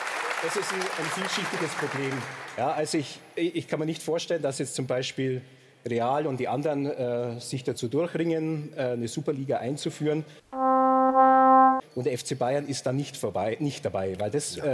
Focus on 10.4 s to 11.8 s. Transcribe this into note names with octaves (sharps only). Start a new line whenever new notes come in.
C4
C4